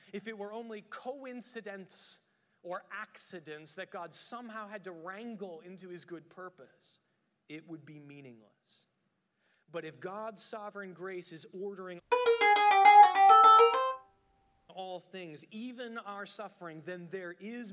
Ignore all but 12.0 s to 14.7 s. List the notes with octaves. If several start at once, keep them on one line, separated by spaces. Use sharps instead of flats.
B4
A#4
G#4
G#4
G4
G#4
F#4
G4
A4
A4
A#4
C5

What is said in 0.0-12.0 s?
if it were only coincidence or accidents that God somehow had to wrangle into his good purpose, it would be meaningless. But if God's sovereign grace is ordering